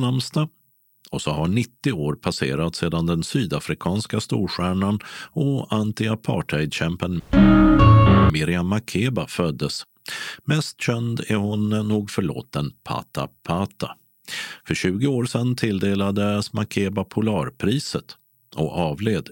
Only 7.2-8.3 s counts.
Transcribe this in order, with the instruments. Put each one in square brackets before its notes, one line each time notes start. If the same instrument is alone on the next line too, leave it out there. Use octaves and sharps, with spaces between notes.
[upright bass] E1 G3 [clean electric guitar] C#4 D#4
[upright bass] E2 A2 [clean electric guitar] C#5
[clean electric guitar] D3 G3 C4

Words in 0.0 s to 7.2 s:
namnsdag. Och så har 90 år passerat sedan den sydafrikanska storstjärnan och anti-apartheidkämpen